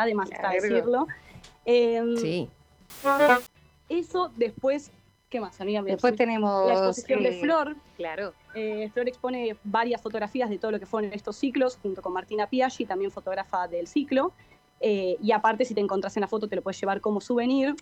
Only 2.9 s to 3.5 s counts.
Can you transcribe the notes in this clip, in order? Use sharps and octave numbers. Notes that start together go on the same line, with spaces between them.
C#4
D4
B3